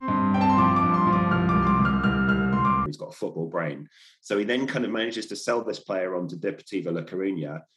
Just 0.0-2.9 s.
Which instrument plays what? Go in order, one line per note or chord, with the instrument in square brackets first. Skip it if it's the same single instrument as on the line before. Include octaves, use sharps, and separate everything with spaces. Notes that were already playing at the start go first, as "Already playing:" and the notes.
Already playing: [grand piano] C4 C6
G2
C4 G5
A5
C6
F3 D6
D6
G2
C6
F3
D6
C2 F6
D6
C2
C6
D6
C2
F6
C2 F6
C2 F6
C2 C6
D6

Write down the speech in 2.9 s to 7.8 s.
He's got a football brain. So he then kind of manages to sell this player on to Deportivo La Coruña.